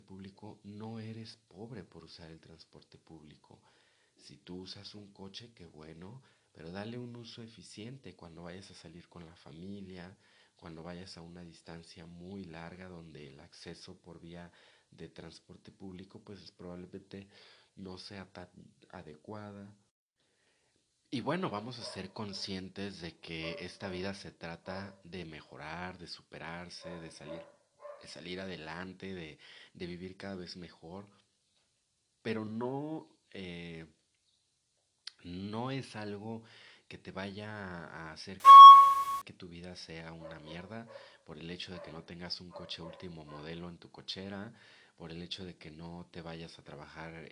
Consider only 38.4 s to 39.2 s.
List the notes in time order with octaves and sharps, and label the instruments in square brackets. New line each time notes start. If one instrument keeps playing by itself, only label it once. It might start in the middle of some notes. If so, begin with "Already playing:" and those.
[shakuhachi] C#6